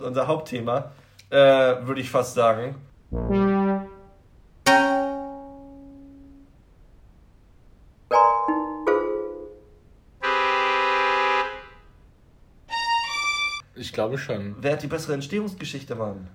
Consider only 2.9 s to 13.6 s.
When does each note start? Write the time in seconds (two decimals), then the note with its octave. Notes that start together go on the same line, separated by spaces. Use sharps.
3.12 A#1
3.29 G3
4.66 C#4 G5 A#5
8.11 A#4 B4 D5 G#5 A#5 C6
8.48 D#4
8.87 F4 G#4 A4 B4 C5 F5
10.22 C4 G4 G#4 B4
12.72 A#5
13.10 D6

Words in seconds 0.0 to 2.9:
unser Hauptthema, äh, würde ich fast sagen.